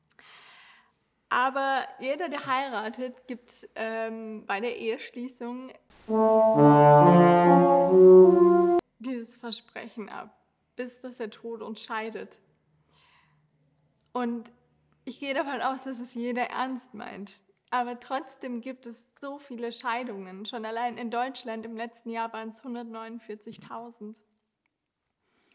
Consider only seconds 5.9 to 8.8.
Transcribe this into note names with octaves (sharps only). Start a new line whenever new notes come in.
A3
D3
F3
C#4
F#3
F4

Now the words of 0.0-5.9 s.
Aber jeder, der heiratet, gibt ähm, bei der Eheschließung